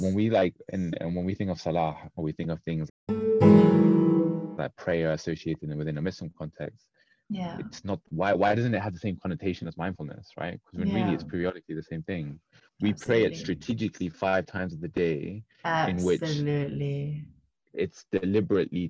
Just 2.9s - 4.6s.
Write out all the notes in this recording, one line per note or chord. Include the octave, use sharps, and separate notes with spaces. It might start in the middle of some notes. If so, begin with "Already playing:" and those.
A3
D#3 E3 F#3 G#3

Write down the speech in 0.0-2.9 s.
when we like and, and when we think of salah or we think of things